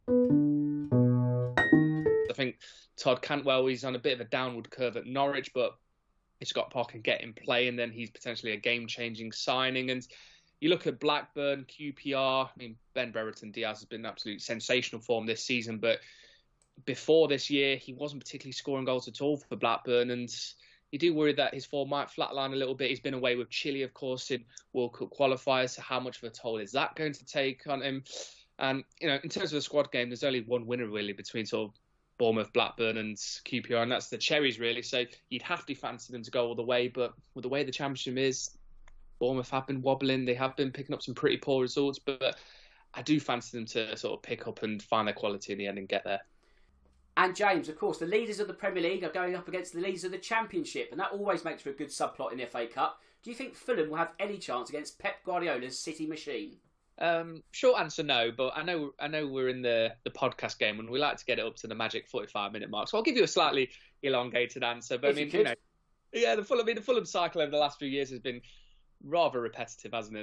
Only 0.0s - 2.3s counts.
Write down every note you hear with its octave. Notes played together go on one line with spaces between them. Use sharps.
B3
D3
B2
A#6
D#3
A4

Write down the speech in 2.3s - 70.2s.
I think Todd Cantwell, he's on a bit of a downward curve at Norwich, but if Scott Park can get him playing, then he's potentially a game changing signing. And you look at Blackburn, QPR. I mean, Ben Brereton Diaz has been absolute sensational form this season, but before this year, he wasn't particularly scoring goals at all for Blackburn, and you do worry that his form might flatline a little bit. He's been away with Chile, of course, in World Cup qualifiers. So how much of a toll is that going to take on him? And you know, in terms of the squad game, there's only one winner really between sort of Bournemouth, Blackburn, and QPR, and that's the Cherries really. So you'd have to fancy them to go all the way, but with the way the championship is, Bournemouth have been wobbling. They have been picking up some pretty poor results, but I do fancy them to sort of pick up and find their quality in the end and get there. And James, of course, the leaders of the Premier League are going up against the leaders of the Championship, and that always makes for a good subplot in the FA Cup. Do you think Fulham will have any chance against Pep Guardiola's City machine? Um, short answer, no. But I know I know we're in the, the podcast game, and we like to get it up to the magic forty-five minute mark. So I'll give you a slightly elongated answer. But if I mean, you, you know, yeah, the Fulham, I mean, the Fulham cycle over the last few years has been rather repetitive, hasn't it?